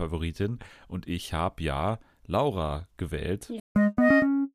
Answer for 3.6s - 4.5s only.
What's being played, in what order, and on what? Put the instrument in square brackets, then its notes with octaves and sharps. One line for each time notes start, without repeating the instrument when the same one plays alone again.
[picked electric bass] G#3 [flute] D#5
[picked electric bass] B3 [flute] D#5
[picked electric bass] C#4
C#4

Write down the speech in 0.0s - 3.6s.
Favoritin und ich habe ja Laura gewählt, ja.